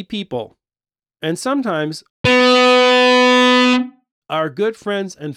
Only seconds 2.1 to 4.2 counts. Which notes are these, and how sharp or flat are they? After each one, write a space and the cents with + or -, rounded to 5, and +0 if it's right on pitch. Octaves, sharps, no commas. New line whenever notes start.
B3 +25